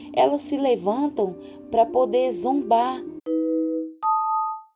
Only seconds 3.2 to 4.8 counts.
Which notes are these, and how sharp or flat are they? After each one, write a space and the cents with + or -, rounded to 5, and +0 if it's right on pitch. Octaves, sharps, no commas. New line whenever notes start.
D#4 +40 B4 +0
A5 -5 D#6 +0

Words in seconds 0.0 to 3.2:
elas se levantam para poder zombar